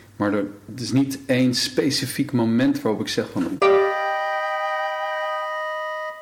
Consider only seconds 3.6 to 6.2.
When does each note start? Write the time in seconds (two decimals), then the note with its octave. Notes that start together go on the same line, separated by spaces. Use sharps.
3.62 G4 D5 D#5 F5 G5 B5 D6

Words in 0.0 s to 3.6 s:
Maar er, het is niet één specifiek moment waarop ik zeg van...